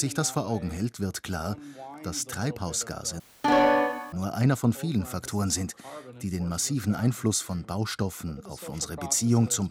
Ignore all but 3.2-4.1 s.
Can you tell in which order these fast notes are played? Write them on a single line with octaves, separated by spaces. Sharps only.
D4 B3 C#5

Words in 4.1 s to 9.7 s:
nur einer von vielen Faktoren sind, die den massiven Einfluss von Baustoffen auf unsere Beziehung zum